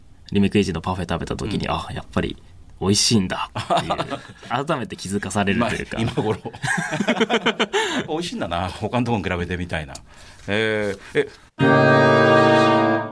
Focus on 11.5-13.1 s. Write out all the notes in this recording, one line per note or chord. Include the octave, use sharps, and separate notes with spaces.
A2 C#3 A#3 D#4 G4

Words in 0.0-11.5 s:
リメイクエイジのパフェ食べた時に、あやっぱり美味しいんだっていう。改めて気づかされるまあというか、今頃。美味しいんだな他のところに比べてみたいな。えーえ